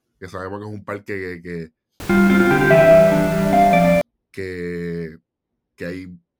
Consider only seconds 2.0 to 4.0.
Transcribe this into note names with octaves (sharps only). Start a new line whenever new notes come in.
G3 F4
C4 F4
F4
D3 G4
G4
E3 E5
G3
D4
G3
C4 F5
F3 D5